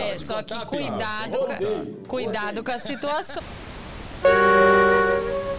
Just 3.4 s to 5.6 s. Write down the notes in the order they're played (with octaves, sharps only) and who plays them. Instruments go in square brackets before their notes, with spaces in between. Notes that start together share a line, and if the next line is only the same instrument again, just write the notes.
[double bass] G3 [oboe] F#4 [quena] A#4 [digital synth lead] C#5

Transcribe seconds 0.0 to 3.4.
é, pode só que contar, cuidado, cuidado com as situações.